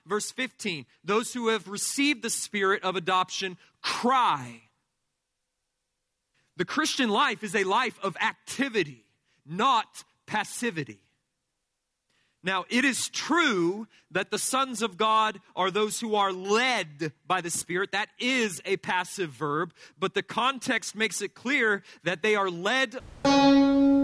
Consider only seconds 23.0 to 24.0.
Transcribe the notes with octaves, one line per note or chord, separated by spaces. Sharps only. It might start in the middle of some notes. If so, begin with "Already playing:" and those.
C#4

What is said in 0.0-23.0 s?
Verse 15 Those who have received the spirit of adoption cry. The Christian life is a life of activity, not passivity. Now, it is true that the sons of God are those who are led by the Spirit. That is a passive verb, but the context makes it clear that they are led